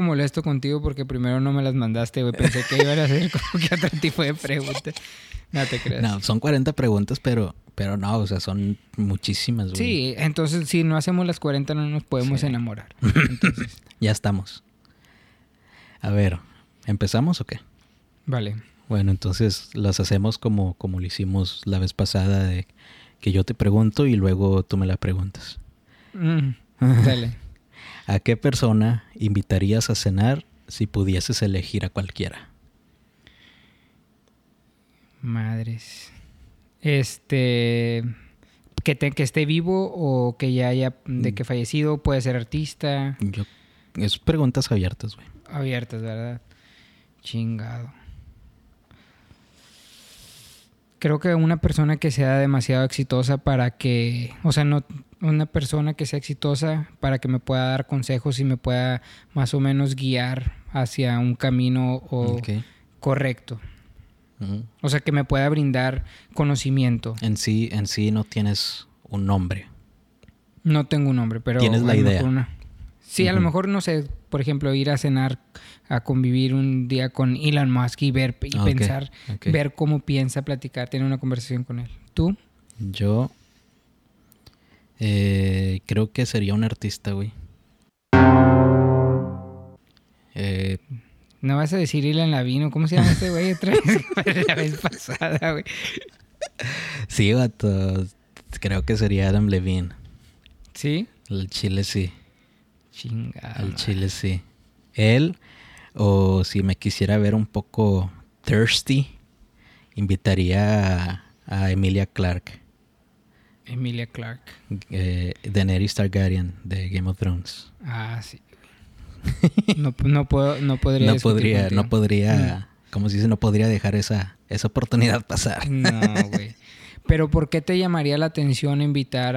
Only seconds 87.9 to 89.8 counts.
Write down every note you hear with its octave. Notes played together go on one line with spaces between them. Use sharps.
F#2 C3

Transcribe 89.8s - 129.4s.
Eh, no vas a decir Ilan Lavino, ¿cómo se llama este güey otra vez? la vez pasada, güey. Sí, vato. Creo que sería Adam Levine. ¿Sí? El chile sí. Chingada. El chile sí. Él, o si me quisiera ver un poco thirsty, invitaría a, Emilia Clark. Emilia Clark. Eh, Daenerys Targaryen de Game of Thrones. Ah, sí. No, no, puedo, no podría. no podría, no podría, mm. como se dice, no podría dejar esa, esa oportunidad pasar. No, güey. Pero ¿por qué te llamaría la atención invitar